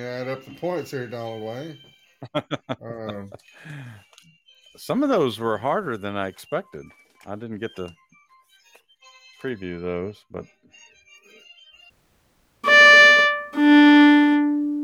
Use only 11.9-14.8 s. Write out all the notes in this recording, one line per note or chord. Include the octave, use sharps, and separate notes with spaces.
D5
D4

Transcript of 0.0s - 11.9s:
add up the points here, Wayne. um, Some of those were harder than I expected. I didn't get to preview those, but